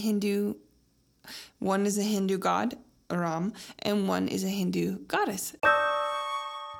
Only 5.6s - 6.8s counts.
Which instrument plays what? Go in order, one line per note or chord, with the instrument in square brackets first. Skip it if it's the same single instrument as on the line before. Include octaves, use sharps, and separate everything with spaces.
[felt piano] D5 [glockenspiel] A5 D#6 A#6 [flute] C#6 [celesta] E6 G6 E7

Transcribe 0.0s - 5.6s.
Hindu one is a Hindu god, Ram, and one is a Hindu goddess,